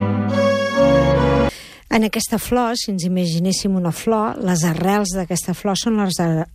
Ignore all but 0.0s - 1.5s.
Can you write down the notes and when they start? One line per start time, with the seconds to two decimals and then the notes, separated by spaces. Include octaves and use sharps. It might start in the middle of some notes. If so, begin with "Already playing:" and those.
Already playing: G#2 G3 B3
0.31 C#5
0.74 C#2 C#3 E3 A#3 C#4
1.16 B4